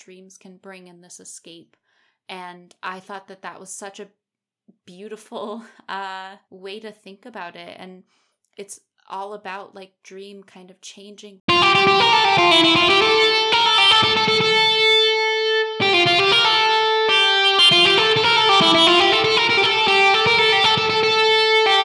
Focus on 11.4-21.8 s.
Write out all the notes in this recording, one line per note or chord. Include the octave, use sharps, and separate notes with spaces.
F4
G4
G4
G4
A#4
A4
G4
F4
E4
E4
F4
G4
A4
A#4
A4
G4
A4
A4
A4
A4
A4
G4
F4
F4
G4
A#4
A4
G4
F4
F4
G4
A4
A4
A#4
A4
G4
E4
E4
F4
G4
A4
A4
A#4
A#4
G4
A4
G4
A4
A#4
A4
G4
A4
A4
A4
A4
G4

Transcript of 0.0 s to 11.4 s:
dreams can bring in this escape. And I thought that that was such a beautiful uh, way to think about it. And it's all about like Dream kind of changing